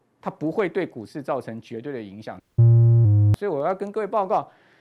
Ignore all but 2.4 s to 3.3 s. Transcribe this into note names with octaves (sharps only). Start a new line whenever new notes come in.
A#2
G#2